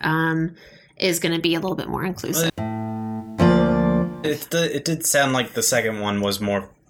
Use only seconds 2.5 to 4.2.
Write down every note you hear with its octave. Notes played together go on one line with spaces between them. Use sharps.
A2
D2 F3 A#3 D5